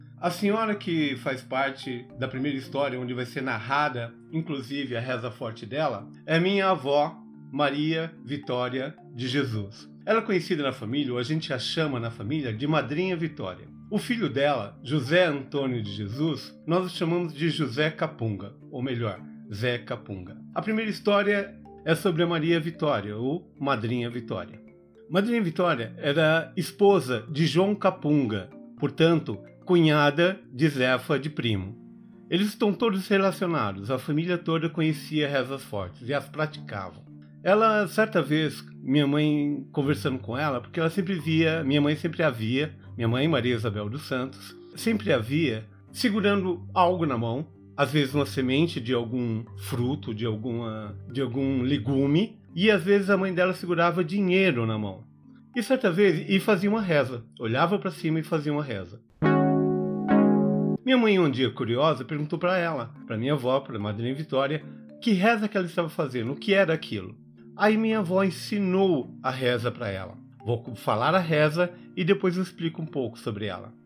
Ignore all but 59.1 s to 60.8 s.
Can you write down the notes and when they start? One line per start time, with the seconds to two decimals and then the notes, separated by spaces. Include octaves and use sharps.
59.22 D#3 G#3 C#4 F#4
60.08 D#3 G#3 C#4 F#4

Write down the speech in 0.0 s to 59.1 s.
A senhora que faz parte da primeira história, onde vai ser narrada, inclusive, a reza forte dela, é minha avó, Maria Vitória de Jesus. Ela é conhecida na família, ou a gente a chama na família, de Madrinha Vitória. O filho dela, José Antônio de Jesus, nós o chamamos de José Capunga, ou melhor, Zé Capunga. A primeira história é sobre a Maria Vitória, ou Madrinha Vitória. Madrinha Vitória era esposa de João Capunga, portanto, cunhada de Zefa de Primo. Eles estão todos relacionados, a família toda conhecia rezas fortes e as praticavam. Ela, certa vez, minha mãe conversando com ela, porque ela sempre via, minha mãe sempre havia, minha mãe Maria Isabel dos Santos, sempre havia segurando algo na mão, às vezes uma semente de algum fruto, de alguma de algum legume, e às vezes a mãe dela segurava dinheiro na mão. E certa vez e fazia uma reza, olhava para cima e fazia uma reza.